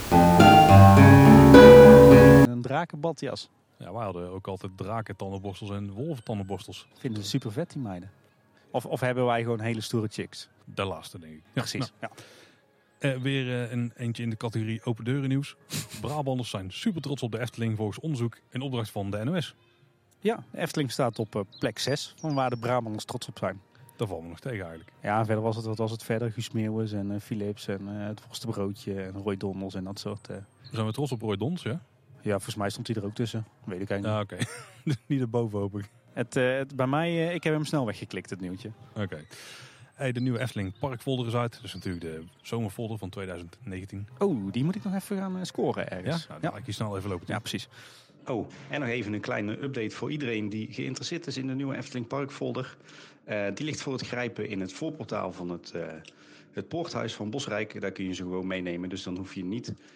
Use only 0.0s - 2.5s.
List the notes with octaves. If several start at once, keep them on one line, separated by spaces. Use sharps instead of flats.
F2
D#3 F5
G2
C#3
D2
C#3 B4
D2
C#3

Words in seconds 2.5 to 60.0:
een drakenbadjas. ja, wij hadden ook altijd draken tandenborstels en wolven tandenborstels. Vinden ze super vet, die meiden. Of, of hebben wij gewoon hele stoere chicks? De laatste, denk ik. Ja, Precies. Ja. eh, weer eh, een eentje in de categorie open deuren nieuws. Brabanders zijn super trots op de Efteling volgens onderzoek en opdracht van de NOS. ja, de Efteling staat op plek 6 van waar de Brabanders trots op zijn. Daar vallen we nog tegen eigenlijk. Ja, verder was het, wat was het verder? Guus Meeuwis en eh, Philips en eh, het Worstenbroodje en Roy Dondels en dat soort... eh. Zijn we trots op Roy ja? Ja, volgens mij stond hij er ook tussen. Weet ik eigenlijk Ja, oké. Dus Niet erboven hoop ik. Het, het, bij mij, ik heb hem snel weggeklikt, het nieuwtje. Oké. Hey, de nieuwe Efteling Parkfolder is uit. Dus natuurlijk de zomerfolder van 2019. Oh, die moet ik nog even gaan scoren Ja, ergens. nou, dan laat ik je snel even lopen. ja precies. Oh, en nog even een kleine update voor iedereen die geïnteresseerd is in de nieuwe Efteling Parkfolder. Eh, die ligt voor het grijpen in het voorportaal van het, eh, het poorthuis van Bosrijk. Daar kun je ze gewoon meenemen, dus dan hoef je niet